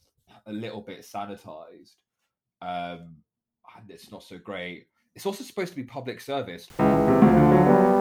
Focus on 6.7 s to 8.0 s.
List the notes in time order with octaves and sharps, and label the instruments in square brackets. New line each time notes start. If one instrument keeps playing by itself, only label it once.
[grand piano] C#2 [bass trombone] E3
[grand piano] C#2
C3
[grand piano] D2 [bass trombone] F3
[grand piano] D3
F#3
[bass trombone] G3 [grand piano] B3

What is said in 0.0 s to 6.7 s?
a little bit sanitized. Um and it's not so great. It's also supposed to be public service.